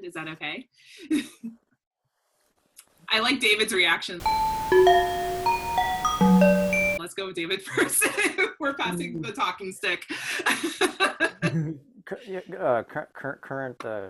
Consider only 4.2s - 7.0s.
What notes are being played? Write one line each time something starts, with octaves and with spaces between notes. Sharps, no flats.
A5
F#4
F5
A#5
F#5
D#6
F#3
D5
D7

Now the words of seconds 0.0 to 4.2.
Is that okay? I like David's reaction.